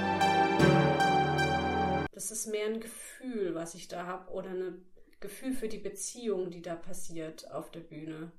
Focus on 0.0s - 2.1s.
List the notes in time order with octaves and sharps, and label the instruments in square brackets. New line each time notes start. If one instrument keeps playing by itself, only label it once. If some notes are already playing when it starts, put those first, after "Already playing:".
Already playing: [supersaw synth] F#2 E3 G3 G5 A5
G5
E2 D3 F#3 G5
G5
G5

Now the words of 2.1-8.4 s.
Das ist mehr ein Gefühl, was ich da habe oder ein Gefühl für die Beziehung, die da passiert auf der Bühne.